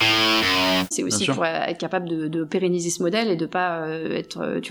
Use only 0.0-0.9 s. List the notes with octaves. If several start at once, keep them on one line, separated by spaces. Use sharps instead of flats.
A2
F#2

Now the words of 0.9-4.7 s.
C'est aussi pour être capable de, de, pérenniser ce modèle et de pas être, tu